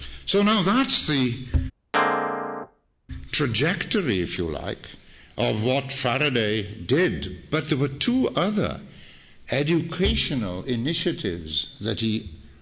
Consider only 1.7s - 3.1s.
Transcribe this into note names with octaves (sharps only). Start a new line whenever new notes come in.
D3 G#3 A#3 C4